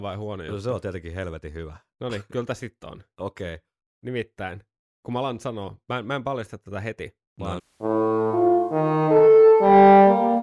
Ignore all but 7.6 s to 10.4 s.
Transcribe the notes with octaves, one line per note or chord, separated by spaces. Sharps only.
A2
F4
D#3
A4
G3
A#3